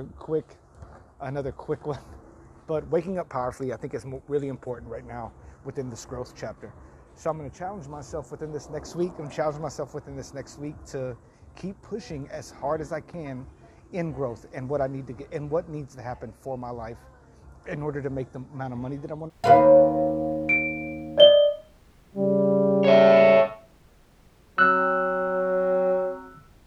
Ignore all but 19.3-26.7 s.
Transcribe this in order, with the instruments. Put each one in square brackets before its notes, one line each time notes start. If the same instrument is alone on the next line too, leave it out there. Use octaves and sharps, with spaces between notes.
[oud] D#2 B4 F5
[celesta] D7
D5 D#5 G7
[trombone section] C#3 G3
[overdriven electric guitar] C#5 E5
[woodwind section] F#3 C4 [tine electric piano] E6 F#6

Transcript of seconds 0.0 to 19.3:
quick, another quick one. But waking up powerfully, I think, is really important right now within this growth chapter. So I'm going to challenge myself within this next week. I'm challenging myself within this next week to keep pushing as hard as I can in growth and what I need to get and what needs to happen for my life in order to make the amount of money that I want